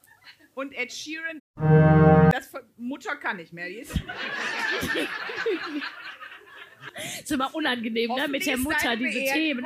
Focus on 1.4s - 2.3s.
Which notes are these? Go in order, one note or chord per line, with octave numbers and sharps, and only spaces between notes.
F2 C3 D#3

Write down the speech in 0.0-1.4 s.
und Ed Sheeran.